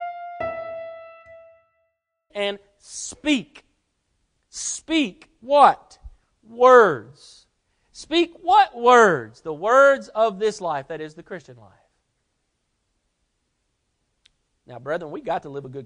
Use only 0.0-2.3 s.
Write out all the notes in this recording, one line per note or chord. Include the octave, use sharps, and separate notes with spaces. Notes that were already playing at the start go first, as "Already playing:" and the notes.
Already playing: F5
E5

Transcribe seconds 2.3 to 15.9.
and speak. Speak what? Words. Speak what words? The words of this life, that is the Christian life. Now, brethren, we got to live a good